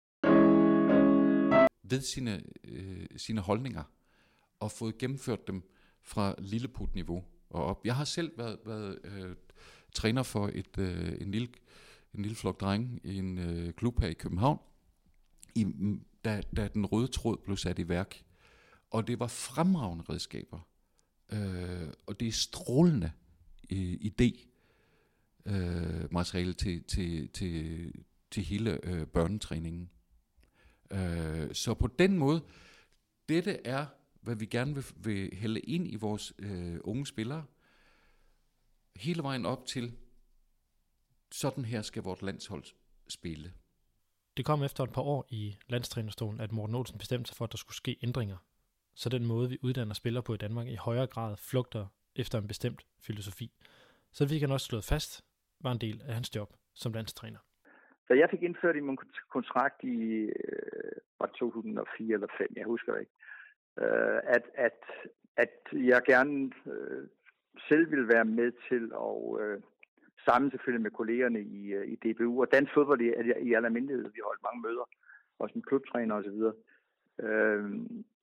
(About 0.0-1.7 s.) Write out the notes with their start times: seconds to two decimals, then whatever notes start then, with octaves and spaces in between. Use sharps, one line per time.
0.24 E3 G#3 C#4 C#5
0.88 E3 G#3 C#4
1.51 C3 E5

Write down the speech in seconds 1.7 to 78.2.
ved sine, øh, sine holdninger og fået gennemført dem fra lilleput-niveau og op. Jeg har selv været, været øh, træner for et, øh, en, lille, en lille flok drenge i en øh, klub her i København, i, da, da den røde tråd blev sat i værk. Og det var fremragende redskaber. Øh, og det er strålende øh, idé, øh, materiale til, til, til, til hele øh, børnetræningen. Øh, så på den måde, dette er, hvad vi gerne vil, vil hælde ind i vores øh, unge spillere, hele vejen op til, sådan her skal vores landshold spille. Det kom efter et par år i landstrænerstolen, at Morten Olsen bestemte sig for, at der skulle ske ændringer. Så den måde, vi uddanner spillere på i Danmark, i højere grad flugter efter en bestemt filosofi. Så vi kan også slået fast, var en del af hans job som landstræner. Så jeg fik indført i min kontrakt i øh, var 2004 eller 5, jeg husker det ikke, øh, at, at, at jeg gerne øh, selv ville være med til at øh, sammen selvfølgelig med kollegerne i, øh, i DBU, og dansk fodbold i, i almindelighed. Vi holdt mange møder, også med klubtræner osv. Øh,